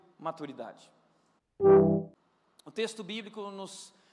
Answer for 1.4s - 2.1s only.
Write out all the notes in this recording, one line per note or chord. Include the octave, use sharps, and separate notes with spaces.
G2 E3 G3 G4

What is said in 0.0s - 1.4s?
maturidade.